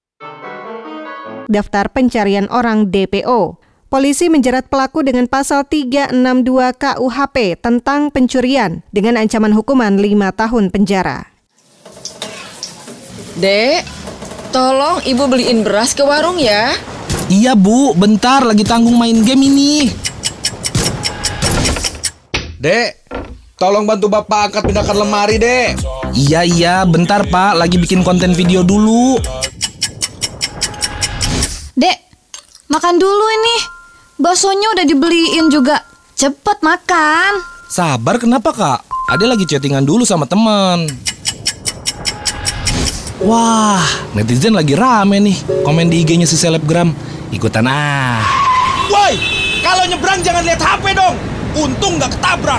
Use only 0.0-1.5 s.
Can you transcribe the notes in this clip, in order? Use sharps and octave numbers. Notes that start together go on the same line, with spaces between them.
C3 D#3 D4 A4
G3 G#3 F#4 B4 C5
A3 A#3
D#4
B4 C#5
F2 A2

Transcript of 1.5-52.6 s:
daftar pencarian orang DPO. Polisi menjerat pelaku dengan pasal 362 KUHP tentang pencurian dengan ancaman hukuman 5 tahun penjara. Dek, Tolong ibu beliin beras ke warung ya. Iya bu, bentar lagi tanggung main game ini. Dek, tolong bantu Bapak angkat pindahkan lemari, Dek. Iya, iya, bentar Pak, lagi bikin konten video dulu. Dek, makan dulu ini. Baksonya udah dibeliin juga. Cepet makan. Sabar kenapa kak? Ade lagi chattingan dulu sama teman. Wah, netizen lagi rame nih. Komen di IG-nya si selebgram. Ikutan ah. Woi, kalau nyebrang jangan lihat HP dong. Untung nggak ketabrak.